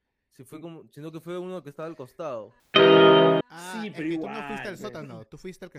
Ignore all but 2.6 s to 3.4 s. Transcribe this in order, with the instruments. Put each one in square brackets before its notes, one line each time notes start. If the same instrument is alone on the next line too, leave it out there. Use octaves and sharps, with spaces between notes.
[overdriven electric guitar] C#2 [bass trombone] E3 [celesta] G4 [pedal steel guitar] A#4 D#5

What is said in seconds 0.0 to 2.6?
si fue como, sino que fue uno que estaba al costado.